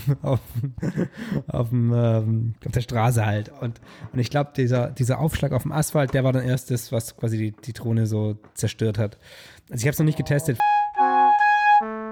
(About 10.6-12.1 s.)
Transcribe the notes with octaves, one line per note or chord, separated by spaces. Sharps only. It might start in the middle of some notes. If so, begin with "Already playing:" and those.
Already playing: G#5
C4 F#4 G#5
G#5
A3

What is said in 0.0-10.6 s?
auf, auf, dem, ähm, auf der Straße halt. Und, und ich glaube, dieser, dieser Aufschlag auf dem Asphalt, der war dann erst das, was quasi die, die Drohne so zerstört hat. Also ich habe es noch nicht getestet.